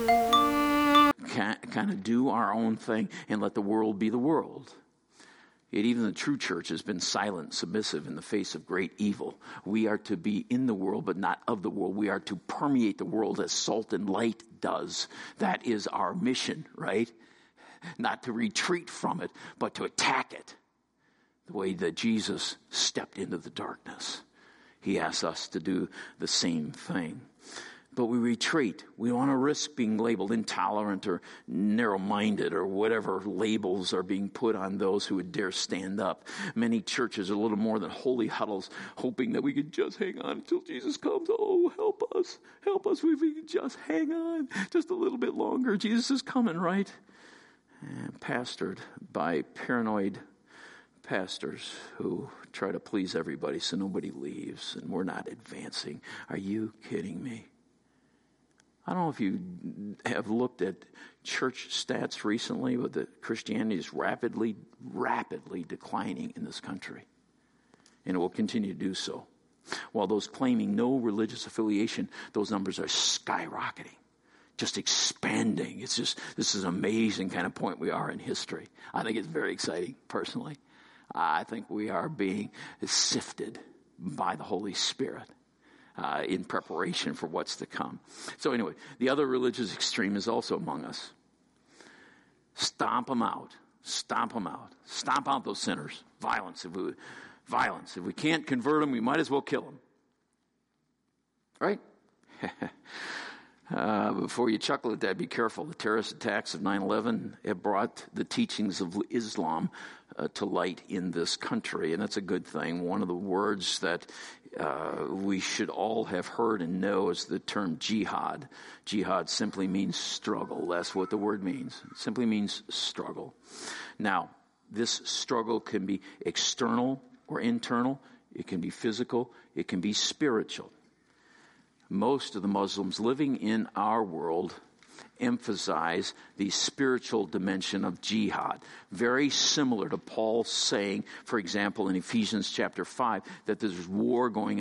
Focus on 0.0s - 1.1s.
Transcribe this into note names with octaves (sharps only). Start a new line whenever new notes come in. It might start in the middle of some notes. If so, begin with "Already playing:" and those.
Already playing: A#3
F5
D4 D6
D6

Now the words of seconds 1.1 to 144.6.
kind of do our own thing and let the world be the world. Yet even the true church has been silent, submissive in the face of great evil. We are to be in the world, but not of the world. We are to permeate the world as salt and light does. That is our mission, right? Not to retreat from it, but to attack it. The way that Jesus stepped into the darkness. He asks us to do the same thing but we retreat. We don't want to risk being labeled intolerant or narrow minded or whatever labels are being put on those who would dare stand up. Many churches are a little more than holy huddles, hoping that we could just hang on until Jesus comes. Oh, help us. Help us if we could just hang on just a little bit longer. Jesus is coming, right? And pastored by paranoid pastors who try to please everybody so nobody leaves and we're not advancing. Are you kidding me? I don't know if you have looked at church stats recently, but the Christianity is rapidly, rapidly declining in this country. And it will continue to do so. While those claiming no religious affiliation, those numbers are skyrocketing, just expanding. It's just, this is an amazing kind of point we are in history. I think it's very exciting, personally. I think we are being sifted by the Holy Spirit uh, in preparation for what's to come. So anyway, the other religious extreme is also among us. Stomp them out. Stomp them out. Stomp out those sinners. Violence. If we, violence. If we can't convert them, we might as well kill them. Right? Uh, before you chuckle at that, be careful. The terrorist attacks of 9-11 have brought the teachings of Islam uh, to light in this country, and that's a good thing. One of the words that uh, we should all have heard and know is the term jihad. Jihad simply means struggle. That's what the word means. It simply means struggle. Now, this struggle can be external or internal. It can be physical. It can be spiritual most of the Muslims living in our world emphasize the spiritual dimension of jihad. Very similar to Paul saying, for example, in Ephesians chapter 5, that there's war going